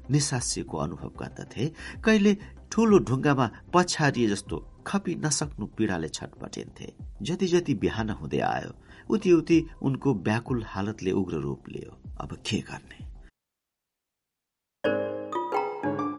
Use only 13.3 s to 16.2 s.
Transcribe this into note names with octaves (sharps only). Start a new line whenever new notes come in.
G#2 C4 A#4 C5 D5
F4 D#6
G#4 B4 G5 A#5 B5
G#2 D3 D4 C#5
D6